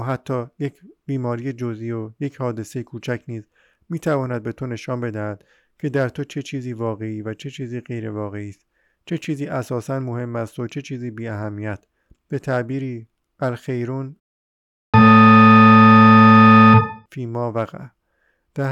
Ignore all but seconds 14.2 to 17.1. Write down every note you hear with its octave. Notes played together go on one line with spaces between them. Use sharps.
A2 A5 D#6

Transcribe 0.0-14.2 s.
حتی یک بیماری جزئی و یک حادثه کوچک نیز می تواند به تو نشان بدهد که در تو چه چیزی واقعی و چه چیزی غیر واقعی است چه چیزی اساسا مهم است و چه چیزی بی اهمیت به تعبیری الخیرون